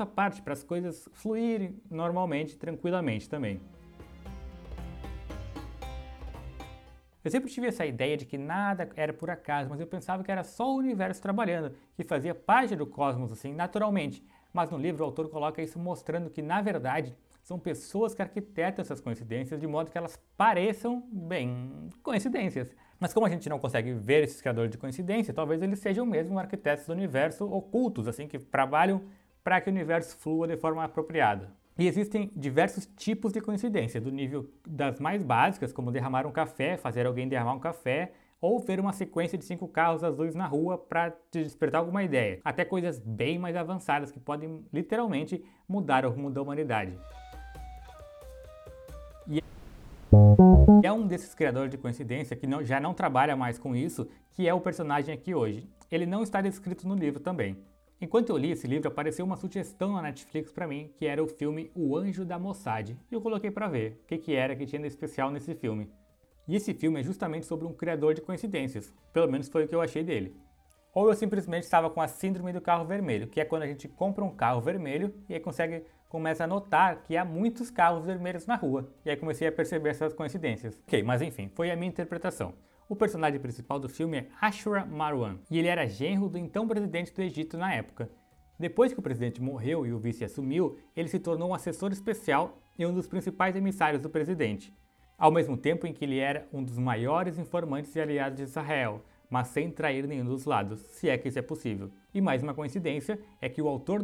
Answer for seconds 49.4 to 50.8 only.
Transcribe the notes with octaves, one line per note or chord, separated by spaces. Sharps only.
G#2
F#3
C#2
G#3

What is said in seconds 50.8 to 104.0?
é um desses criadores de coincidência que não, já não trabalha mais com isso, que é o personagem aqui hoje. Ele não está descrito no livro também. Enquanto eu li esse livro, apareceu uma sugestão na Netflix para mim, que era o filme O Anjo da Mossad, e eu coloquei para ver o que, que era que tinha de especial nesse filme. E esse filme é justamente sobre um criador de coincidências, pelo menos foi o que eu achei dele. Ou eu simplesmente estava com a síndrome do carro vermelho, que é quando a gente compra um carro vermelho e aí consegue começa a notar que há muitos carros vermelhos na rua. E aí comecei a perceber essas coincidências. Ok, mas enfim, foi a minha interpretação. O personagem principal do filme é Ashura Marwan, e ele era genro do então presidente do Egito na época. Depois que o presidente morreu e o vice assumiu, ele se tornou um assessor especial e um dos principais emissários do presidente, ao mesmo tempo em que ele era um dos maiores informantes e aliados de Israel, mas sem trair nenhum dos lados, se é que isso é possível. E mais uma coincidência é que o autor